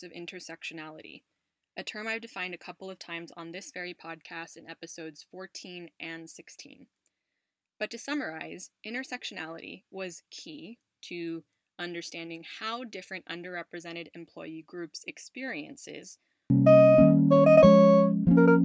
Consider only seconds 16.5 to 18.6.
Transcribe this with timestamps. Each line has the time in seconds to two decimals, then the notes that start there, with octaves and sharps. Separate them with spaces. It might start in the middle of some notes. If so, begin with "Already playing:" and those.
Already playing: C3 G3 A#3 C#4
16.67 D#5
16.98 D#3 G3 A#3 C#4
17.31 C#5
17.46 D#5
17.57 D#5
17.63 F3 G#3 C#4 C#5
18.27 F3 A#3 C#4
18.37 A#4
18.47 A#4